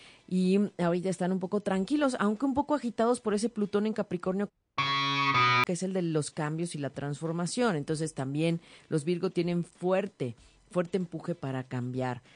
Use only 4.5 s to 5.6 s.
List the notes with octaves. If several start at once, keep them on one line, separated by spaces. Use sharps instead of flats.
C#3
B2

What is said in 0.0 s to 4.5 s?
Y ahorita están un poco tranquilos, aunque un poco agitados por ese Plutón en Capricornio,